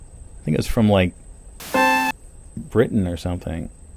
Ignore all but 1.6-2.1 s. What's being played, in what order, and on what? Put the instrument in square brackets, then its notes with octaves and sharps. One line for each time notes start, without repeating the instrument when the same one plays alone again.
[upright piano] C4 C5 [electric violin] A5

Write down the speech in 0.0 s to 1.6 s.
I think it was from like